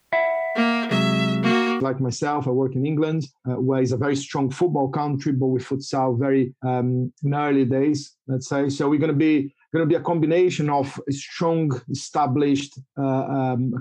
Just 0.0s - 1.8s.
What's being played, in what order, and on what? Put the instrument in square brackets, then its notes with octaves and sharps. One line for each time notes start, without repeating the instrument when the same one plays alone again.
[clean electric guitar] E5 F#5 B5
[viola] A#3
[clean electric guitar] C3 F#3 G#3 [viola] E5
[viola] A#3 F#4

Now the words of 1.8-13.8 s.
Like myself, I work in England, uh, where it's a very strong football country, but with futsal very um, in early days, let's say. So we're going to be going to be a combination of strong, established uh, um,